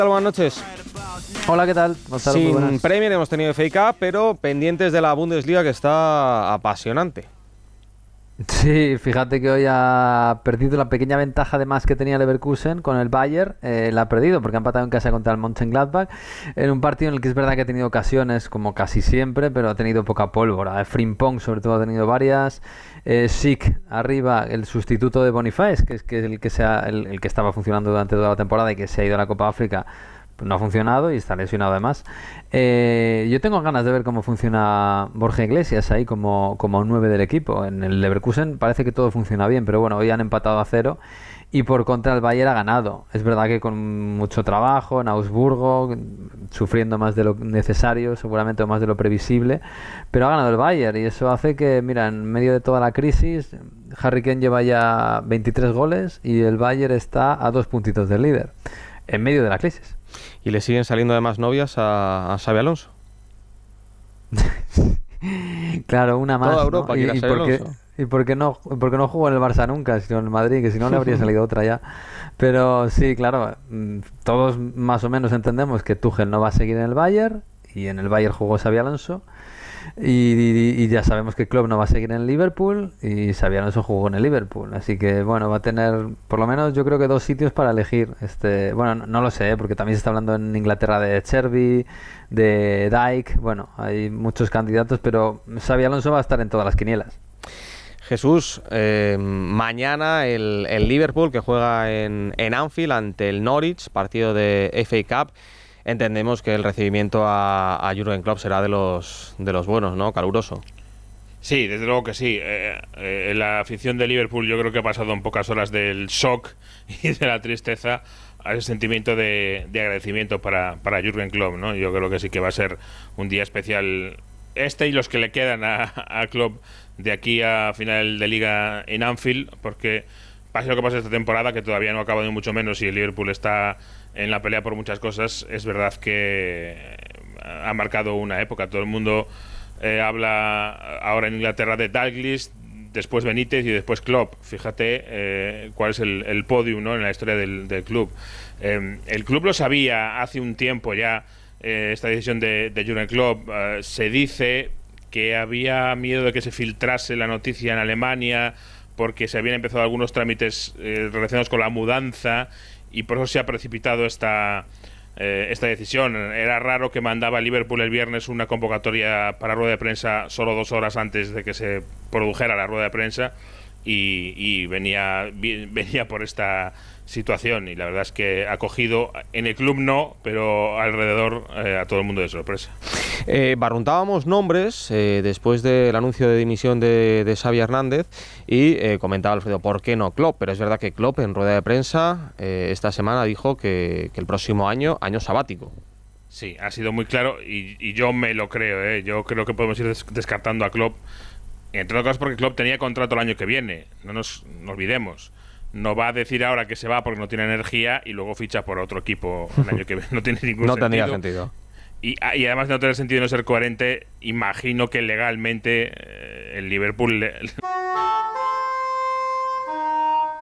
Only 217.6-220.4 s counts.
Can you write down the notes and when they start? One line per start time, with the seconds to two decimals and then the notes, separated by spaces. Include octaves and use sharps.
217.63 F#4
217.95 A4
218.35 C5
219.67 D#4